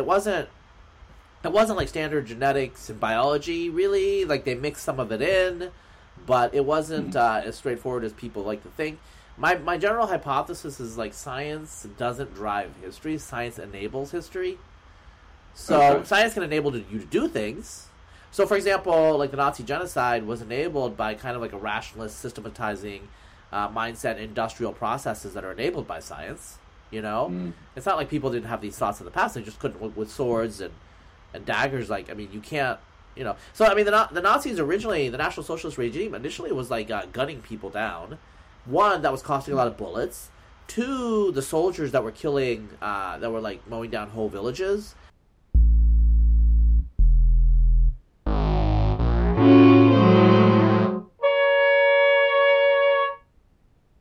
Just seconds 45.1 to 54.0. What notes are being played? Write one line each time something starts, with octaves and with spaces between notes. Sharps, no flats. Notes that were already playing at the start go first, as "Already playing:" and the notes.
A1
E1
G#1
A#1
A2 C#4 F4 F#4
F#3 G#3 C5
A#4 C#5